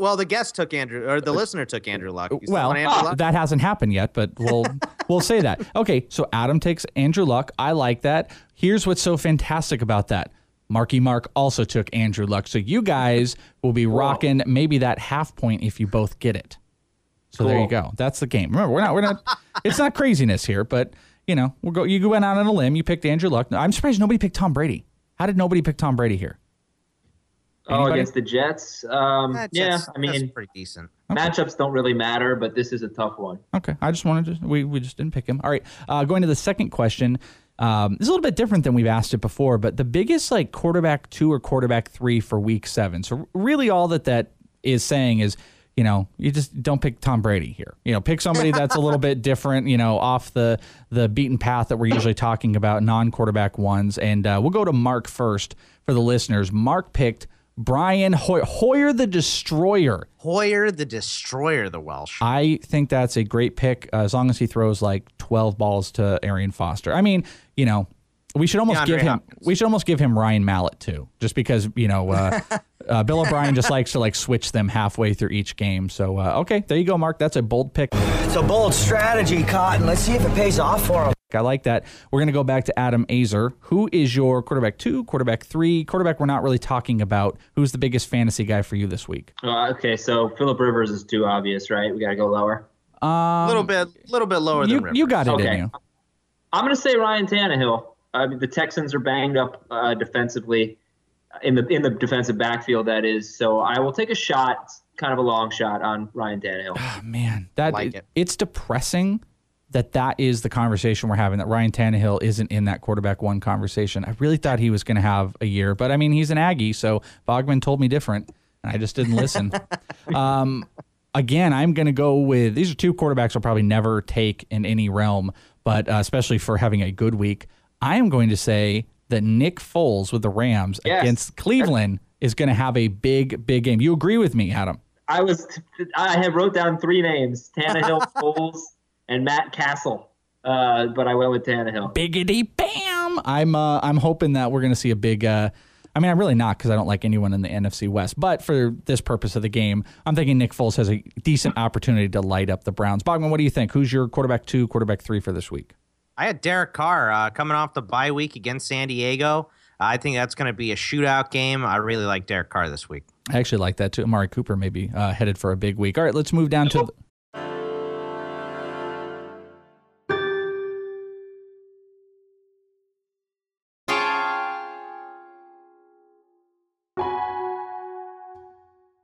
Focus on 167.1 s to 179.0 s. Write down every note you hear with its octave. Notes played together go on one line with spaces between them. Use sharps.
F2 D3 G3 A3 F4 A4
G4 A6
F4 G#4 C#5 F5 G5 A5
F#4 G#5 B5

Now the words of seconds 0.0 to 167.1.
Well, the guest took Andrew, or the listener took Andrew Luck. You well, want Andrew Luck? that hasn't happened yet, but we'll we'll say that. Okay, so Adam takes Andrew Luck. I like that. Here's what's so fantastic about that. Marky Mark also took Andrew Luck. So you guys will be rocking maybe that half point if you both get it. So there you go. That's the game. Remember, we're not we're not it's not craziness here, but you know, we'll go you went out on a limb, you picked Andrew Luck. I'm surprised nobody picked Tom Brady. How did nobody pick Tom Brady here? Oh, against the Jets. Um, That's- yeah, that's- I that's mean, pretty decent. matchups don't really matter, but this is a tough one. Okay, I just wanted to. We we just didn't pick him. All right, uh, going to the second question. Um, this is a little bit different than we've asked it before, but the biggest like quarterback two or quarterback three for Week Seven. So really, all that that is saying is, you know, you just don't pick Tom Brady here. You know, pick somebody that's a little bit different. You know, off the the beaten path that we're usually talking about, non quarterback ones. And uh, we'll go to Mark first for the listeners. Mark picked Brian Hoyer, Hoyer the Destroyer. Hoyer the Destroyer, the Welsh. I think that's a great pick uh, as long as he throws like 12 balls to Arian Foster. I mean, you know, we should almost DeAndre give him Hopkins. we should almost give him Ryan Mallett too, just because you know uh, uh, Bill O'Brien just likes to like switch them halfway through each game. So uh, okay, there you go, Mark. That's a bold pick. It's a bold strategy, Cotton. Let's see if it pays off for him. I like that. We're going to go back to Adam Aizer. Who is your quarterback two, quarterback three, quarterback we're not really talking about? Who's the biggest fantasy guy for you this week? Uh, okay, so Philip Rivers is too obvious, right? We got to go lower. Um, A little bit, little bit lower you, than Rivers. you got it in Okay. you. I'm going to say Ryan Tannehill. I mean, the Texans are banged up uh, defensively in the in the defensive backfield. That is, so I will take a shot, kind of a long shot on Ryan Tannehill. Oh, man, that Like it. it's depressing that that is the conversation we're having. That Ryan Tannehill isn't in that quarterback one conversation. I really thought he was going to have a year, but I mean he's an Aggie, so Bogman told me different, and I just didn't listen. um, again, I'm going to go with these are two quarterbacks I'll probably never take in any realm, but uh, especially for having a good week. I am going to say that Nick Foles with the Rams Yes. against Cleveland is going to have a big, big game. You agree with me, Adam? I was I had wrote down three names: Tannehill, Foles, and Matt Cassel. Uh, but I went with Tannehill. Biggity bam! I'm uh, I'm hoping that we're going to see a big. Uh, I mean, I'm really not because I don't like anyone in the NFC West. But for this purpose of the game, I'm thinking Nick Foles has a decent opportunity to light up the Browns. Bogman, what do you think? Who's your quarterback two, quarterback three for this week? I had Derek Carr uh, coming off the bye week against San Diego. I think that's going to be a shootout game. I really like Derek Carr this week. I actually like that too. Amari Cooper maybe uh, headed for a big week. All right, let's move down to.